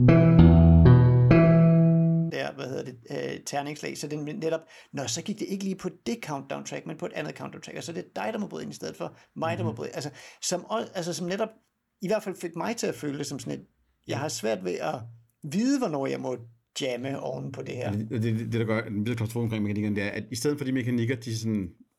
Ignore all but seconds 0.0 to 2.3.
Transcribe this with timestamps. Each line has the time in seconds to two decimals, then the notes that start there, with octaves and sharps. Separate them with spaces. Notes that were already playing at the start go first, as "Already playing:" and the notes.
Already playing: B2
0.08 E3
0.38 E2
0.85 B2
1.31 E3